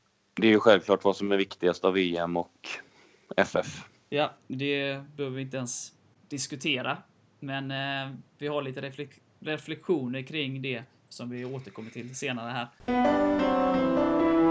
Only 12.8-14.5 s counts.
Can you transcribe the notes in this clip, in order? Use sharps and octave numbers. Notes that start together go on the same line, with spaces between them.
B3
G3 D4
F#3 C4
E3 C4
D4
E4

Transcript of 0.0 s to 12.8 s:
det är ju självklart vad som är viktigast av VM och FF. Ja, det behöver vi inte ens diskutera. Men eh, vi har lite reflek reflektioner kring det som vi återkommer till senare här.